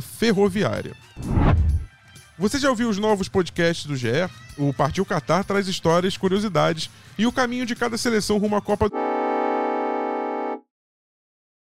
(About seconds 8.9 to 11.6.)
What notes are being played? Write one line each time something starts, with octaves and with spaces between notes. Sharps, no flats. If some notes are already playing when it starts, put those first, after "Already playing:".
B3 C#4 D#4 G4 A4